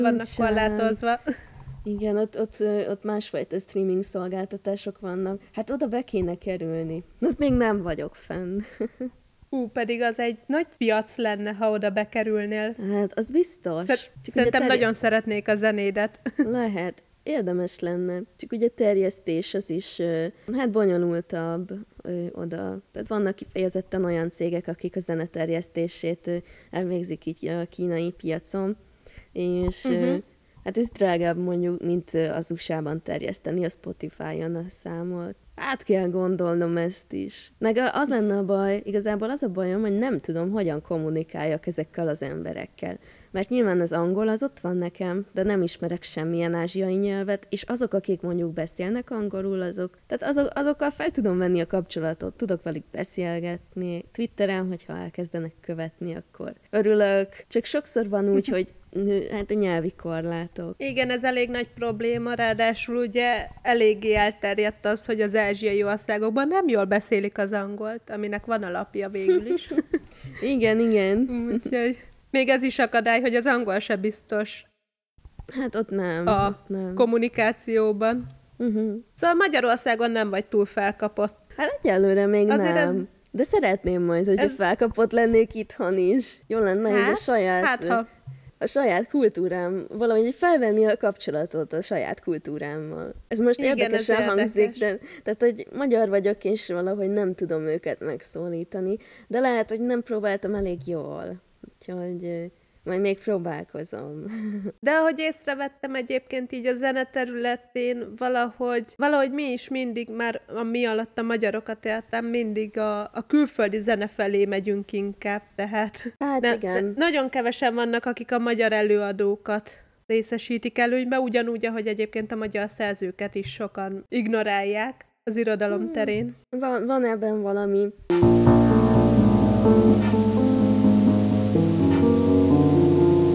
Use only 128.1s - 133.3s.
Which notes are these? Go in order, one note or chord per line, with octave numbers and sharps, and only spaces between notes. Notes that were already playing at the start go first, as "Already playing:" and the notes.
Already playing: F3
A#1
A#1
A3
A#1
G#2
G#2
A3
G#2
A3
C4
G#2
G#2
G#2
G#2
E3
F#2
A#3
F#2
D3
F3
F3